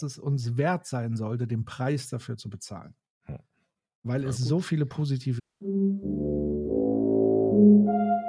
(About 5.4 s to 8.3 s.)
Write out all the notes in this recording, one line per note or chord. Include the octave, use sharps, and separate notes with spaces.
G3
D2
A1
G#3
F5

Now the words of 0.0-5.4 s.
es uns wert sein sollte, den Preis dafür zu bezahlen. Hm. Weil Ja, es gut. so viele positive